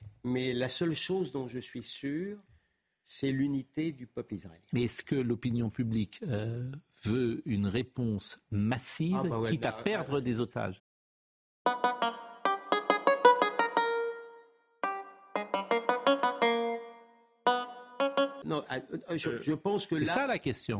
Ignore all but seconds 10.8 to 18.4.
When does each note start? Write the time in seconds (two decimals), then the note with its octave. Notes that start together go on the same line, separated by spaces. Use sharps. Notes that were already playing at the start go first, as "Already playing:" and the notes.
11.66 B3
11.84 B3
12.02 A#3
12.45 G4
12.72 G#4
12.90 G#4
13.07 C#5
13.25 B4
13.42 G#4
13.59 A#4
13.77 A#4
14.83 G4
15.36 G#3
15.54 G3
15.71 A#3
15.89 B3
16.07 C#4
16.23 B3
16.42 A#3
17.47 B3
18.00 C#4
18.17 C#4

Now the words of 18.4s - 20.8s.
Non, ah, euh, je, pense que c'est ça la question.